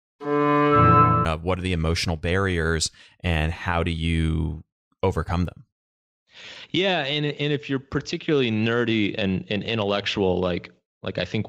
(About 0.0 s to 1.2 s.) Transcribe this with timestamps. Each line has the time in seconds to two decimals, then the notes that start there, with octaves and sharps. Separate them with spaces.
0.24 D3
0.73 F2 A#2 E3 E6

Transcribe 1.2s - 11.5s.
of what are the emotional barriers and how do you overcome them. Yeah, and and if you're particularly nerdy and, and intellectual, like like I think